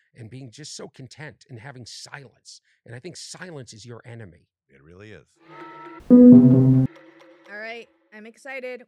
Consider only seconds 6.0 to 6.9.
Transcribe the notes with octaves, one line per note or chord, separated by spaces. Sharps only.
B3
C3
C3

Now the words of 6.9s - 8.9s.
All right, I'm excited.